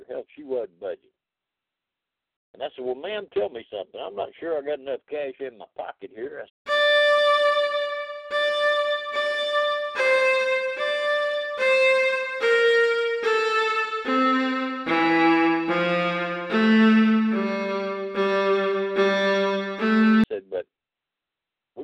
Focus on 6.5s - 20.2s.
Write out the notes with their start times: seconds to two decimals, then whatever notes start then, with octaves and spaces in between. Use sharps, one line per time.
6.68 D5
8.31 D5
9.13 D5
9.96 C5
10.77 D5
11.59 C5
12.41 A#4
13.23 A4
14.05 C4
14.87 E3
15.69 F3
16.50 A3
17.32 G3
18.15 G3
18.96 G3
19.78 A3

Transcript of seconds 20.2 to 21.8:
said, But we